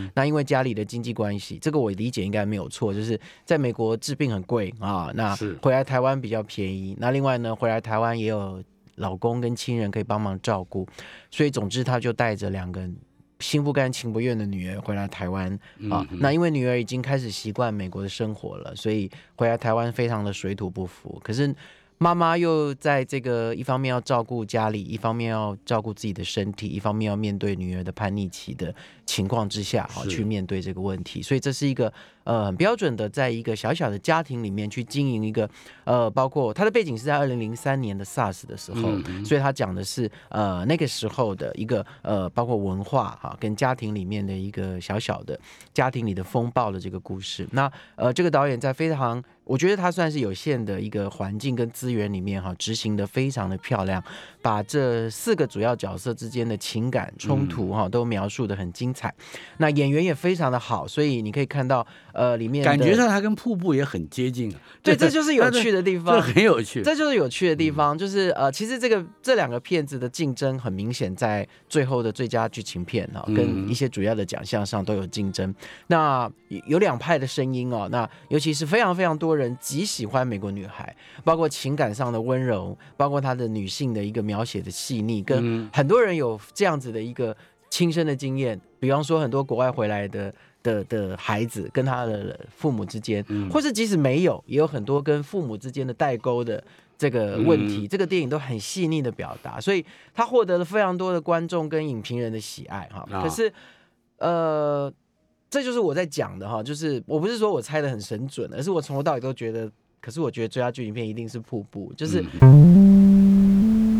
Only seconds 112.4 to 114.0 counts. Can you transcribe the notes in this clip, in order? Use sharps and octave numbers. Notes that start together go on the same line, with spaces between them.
C3
D3
F3
G3
A3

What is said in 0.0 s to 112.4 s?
那因为家里的经济关系，这个我理解应该没有错，就是在美国治病很贵啊，那回来台湾比较便宜。那另外呢，回来台湾也有老公跟亲人可以帮忙照顾，所以总之他就带着两个心不甘情不愿的女儿回来台湾啊。嗯那因为女儿已经开始习惯美国的生活了，所以回来台湾非常的水土不服。可是妈妈又在这个一方面要照顾家里，一方面要照顾自己的身体，一方面要面对女儿的叛逆期的情况之下，哈，去面对这个问题。所以这是一个呃很标准的，在一个小小的家庭里面去经营一个 呃，包括他的背景是在二零零三年的 SARS 的时候，嗯所以他讲的是呃那个时候的一个呃，包括文化哈、跟家庭里面的一个小小的 家庭里的风暴的这个故事。那呃，这个导演在非常，我觉得他算是有限的一个环境跟资源里面哈、执行的非常的漂亮，把这四个主要角色之间的情感冲突哈、都描述的很精彩。那演员也非常的好，所以你可以看到呃里面感觉上它跟瀑布也很接近啊。对，这 就是有趣的地这方。很有趣。这就是有趣的地嗯方，就是呃，其实这个这两个片子的竞争很明显，在最后的最佳剧情片哈、嗯跟一些主要的奖项上都有竞争。那有有两派的声音哦，那尤其是非常非常多人极喜欢《美国女孩》，包括情感上的温柔，包括她的女性的一个描写的细腻，跟嗯很多人有这样子的一个亲身的经验，比方说很多国外回来的。的的孩子跟他的父母之间，嗯。或是即使没有，也有很多跟父母之间的代沟的这个问题，嗯这个电影都很细腻的表达，所以他获得了非常多的观众跟影评人的喜爱哈。啊。可是，呃，这就是我在讲的哈，就是我不是说我猜的很神准，而是我从头到尾都觉得，可是我觉得最佳剧情片一定是《瀑布》，就是。